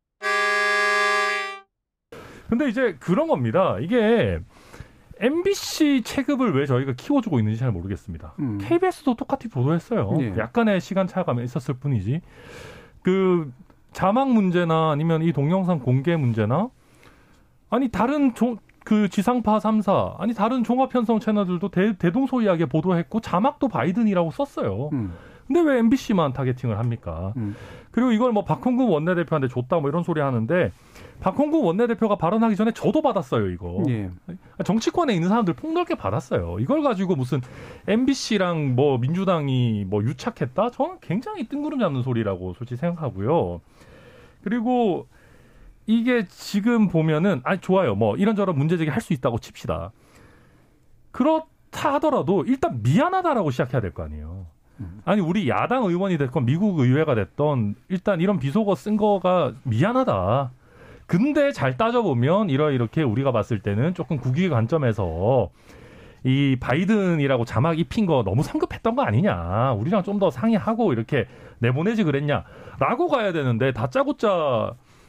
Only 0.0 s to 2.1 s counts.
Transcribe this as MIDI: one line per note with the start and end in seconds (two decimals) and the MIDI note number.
0.24 1.55 56
0.24 1.55 67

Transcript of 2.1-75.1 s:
근데 이제 그런 겁니다. 이게 MBC 체급을 왜 저희가 키워주고 있는지 잘 모르겠습니다. 음. KBS도 똑같이 보도했어요. 예. 약간의 시간 차가 있었을 뿐이지. 그 자막 문제나 아니면 이 동영상 공개 문제나 아니 다른 조, 그 지상파 3사 아니 다른 종합 편성 채널들도 대, 대동소이하게 보도했고 자막도 바이든이라고 썼어요. 음. 근데 왜 MBC만 타겟팅을 합니까? 음. 그리고 이걸 뭐 박홍근 원내대표한테 줬다 뭐 이런 소리 하는데 박홍근 원내대표가 발언하기 전에 저도 받았어요 이거. 예. 정치권에 있는 사람들 폭넓게 받았어요. 이걸 가지고 무슨 MBC랑 뭐 민주당이 뭐 유착했다? 저는 굉장히 뜬구름 잡는 소리라고 솔직히 생각하고요. 그리고 이게 지금 보면은 아 좋아요. 뭐 이런저런 문제 제기 할 수 있다고 칩시다. 그렇다 하더라도 일단 미안하다라고 시작해야 될 거 아니에요. 아니 우리 야당 의원이 됐건 미국 의회가 됐던 일단 이런 비속어 쓴 거가 미안하다. 근데 잘 따져보면 이러 이렇게 우리가 봤을 때는 조금 국익의 관점에서 이 바이든이라고 자막 입힌 거 너무 성급했던 거 아니냐. 우리랑 좀 더 상의하고 이렇게 내보내지 그랬냐라고 가야 되는데 다짜고짜